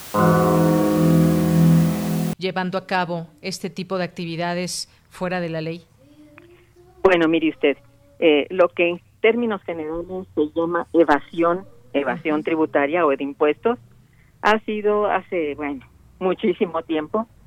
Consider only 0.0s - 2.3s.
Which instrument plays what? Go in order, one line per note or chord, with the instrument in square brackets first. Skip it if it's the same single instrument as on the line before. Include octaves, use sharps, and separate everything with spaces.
[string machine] E2 E3 [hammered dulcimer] G#2 F#4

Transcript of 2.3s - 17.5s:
llevando a cabo este tipo de actividades fuera de la ley? Bueno, mire usted, eh, lo que en términos generales se llama evasión, evasión tributaria o de impuestos, ha sido hace, bueno, muchísimo tiempo